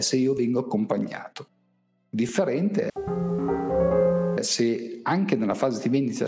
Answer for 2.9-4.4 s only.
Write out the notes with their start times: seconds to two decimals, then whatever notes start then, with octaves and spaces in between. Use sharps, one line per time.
2.96 G4
3.07 F3 G#4
3.29 G#4
3.38 C#4
3.48 G4 A#4
3.69 F3 C5
3.80 C#5
3.91 G#4 C5
4.01 F3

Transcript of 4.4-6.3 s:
è se anche nella fase di vendita,